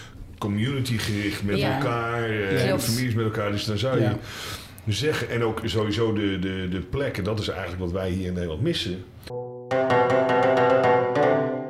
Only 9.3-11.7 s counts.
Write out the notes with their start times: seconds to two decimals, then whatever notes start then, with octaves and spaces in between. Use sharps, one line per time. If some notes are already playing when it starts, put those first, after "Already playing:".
Already playing: B2
9.71 C3
9.90 B2
10.10 C3
10.29 B2
10.43 C3
10.57 B2
10.70 C3
10.83 B2
11.15 D3
11.23 C3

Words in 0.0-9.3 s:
community gericht met Ja. elkaar. eh, families met elkaar. Dus dan zou je Ja. zeggen, en ook sowieso de, de, de plek, en dat is eigenlijk wat wij hier in Nederland missen.